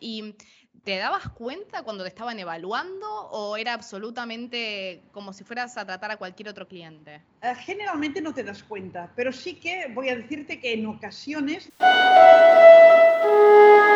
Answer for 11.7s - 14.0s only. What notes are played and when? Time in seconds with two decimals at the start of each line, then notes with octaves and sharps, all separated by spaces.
11.83 F#5
12.20 E5
12.56 E5
13.29 G#4